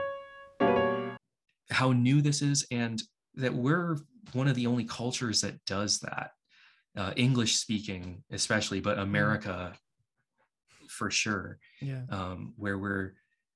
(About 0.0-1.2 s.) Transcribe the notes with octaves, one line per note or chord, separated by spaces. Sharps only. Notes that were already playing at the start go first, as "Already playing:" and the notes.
Already playing: C#5
B2 G3 A#3 C#5
B4
C#5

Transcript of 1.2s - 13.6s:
how new this is and that we're one of the only cultures that does that uh, english speaking especially but america for sure. Yeah. um, where we're